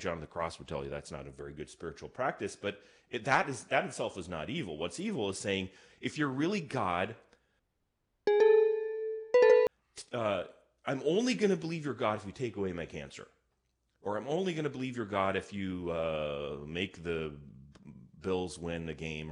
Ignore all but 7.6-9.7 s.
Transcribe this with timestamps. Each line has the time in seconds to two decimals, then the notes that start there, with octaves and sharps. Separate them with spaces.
8.27 G#4
8.40 A4
9.34 B4
9.42 A4
9.50 B4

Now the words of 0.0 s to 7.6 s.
John of the Cross would tell you that's not a very good spiritual practice. But it, that is that itself is not evil. What's evil is saying if you're really God,